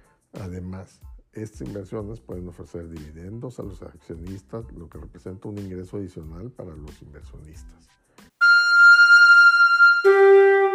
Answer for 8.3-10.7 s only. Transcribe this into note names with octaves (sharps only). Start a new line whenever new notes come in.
F6
G4